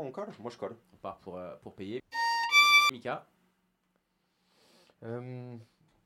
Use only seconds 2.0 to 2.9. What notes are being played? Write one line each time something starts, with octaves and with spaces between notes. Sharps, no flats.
A#5
D6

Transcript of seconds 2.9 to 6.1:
Mika Euh,